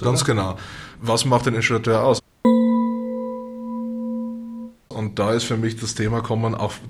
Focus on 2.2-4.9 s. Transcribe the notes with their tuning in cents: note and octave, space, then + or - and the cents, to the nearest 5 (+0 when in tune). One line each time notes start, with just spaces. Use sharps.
A#3 -20 C5 -40 B5 +0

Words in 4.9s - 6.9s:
Und da ist für mich das Thema kommen, auch